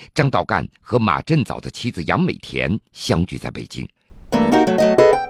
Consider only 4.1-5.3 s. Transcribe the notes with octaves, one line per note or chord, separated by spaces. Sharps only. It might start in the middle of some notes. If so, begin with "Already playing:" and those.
G2 E3 A3 A#3
A#3 D#4 F#4 G4 A#4
F#3 A3
F#3 A3 D#5
G#4 A4 B4 D#5
G5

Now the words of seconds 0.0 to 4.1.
张道干和马振藻的妻子杨美田相聚在北京。